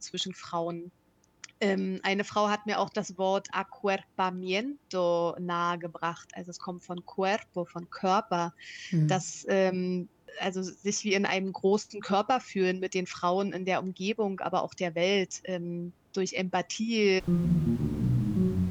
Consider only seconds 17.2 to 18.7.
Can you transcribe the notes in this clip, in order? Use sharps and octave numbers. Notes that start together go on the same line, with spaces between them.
F3
D#2
A#2
D2
B1
G#2
F#3
F#2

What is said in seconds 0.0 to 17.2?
zwischen Frauen. Ähm, eine Frau hat mir auch das Wort Acuerpamiento nahegebracht. Also es kommt von Cuerpo, von Körper. Mhm. Das ähm, also sich wie in einem großen Körper fühlen mit den Frauen in der Umgebung, aber auch der Welt. Ähm, durch Empathie